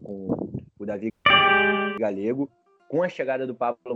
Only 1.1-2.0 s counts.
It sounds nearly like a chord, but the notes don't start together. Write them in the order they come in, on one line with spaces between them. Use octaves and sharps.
D5 G4 G#3